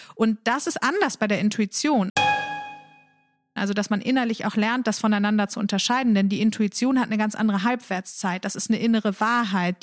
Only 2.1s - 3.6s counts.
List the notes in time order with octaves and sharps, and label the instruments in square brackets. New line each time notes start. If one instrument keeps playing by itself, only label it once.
[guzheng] G#5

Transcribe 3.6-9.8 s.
Also dass man innerlich auch lernt, das voneinander zu unterscheiden. Denn die Intuition hat eine ganz andere Halbwertszeit. Das ist eine innere Wahrheit.